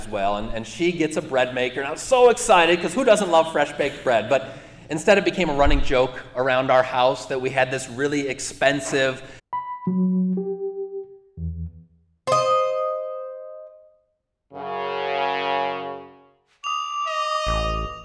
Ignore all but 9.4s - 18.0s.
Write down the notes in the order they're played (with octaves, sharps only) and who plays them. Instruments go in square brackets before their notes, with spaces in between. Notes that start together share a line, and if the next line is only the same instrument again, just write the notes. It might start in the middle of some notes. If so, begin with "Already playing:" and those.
[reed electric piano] B5
F#3
G4
E2
[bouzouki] C5 D#5
[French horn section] F#2 C#3
[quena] D6 [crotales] D#6 F7
[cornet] D#5
[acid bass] A1